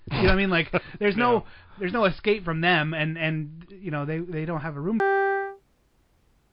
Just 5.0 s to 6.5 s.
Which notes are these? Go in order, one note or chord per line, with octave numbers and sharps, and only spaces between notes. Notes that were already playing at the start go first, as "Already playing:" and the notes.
Already playing: G4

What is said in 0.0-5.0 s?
You know what I mean? Like, there's no there's no escape from them, and and you know they they don't have a room